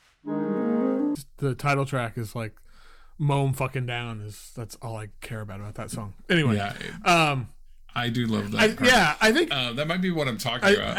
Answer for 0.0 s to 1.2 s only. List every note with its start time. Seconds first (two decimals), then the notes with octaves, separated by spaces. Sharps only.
0.25 D#3 G#3 D4 D#4
0.44 G3
0.57 C4
0.62 A#3
0.81 C4
1.00 D4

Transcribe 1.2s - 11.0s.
the title track is like mow 'em fucking down is that's all I care about about that song. Anyway, Yeah, um, I do love that. I, yeah, I think Uh, that might be what I'm talking I, about.